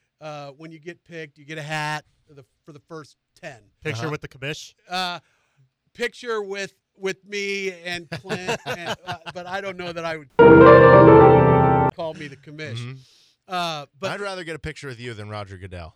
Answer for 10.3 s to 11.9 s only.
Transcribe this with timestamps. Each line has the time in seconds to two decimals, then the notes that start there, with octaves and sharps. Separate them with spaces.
10.39 E2 C3 E3 G3 A#4
10.61 C5
10.66 D5
10.93 E2 C3 E3 G3 D5
11.07 A4
11.20 G4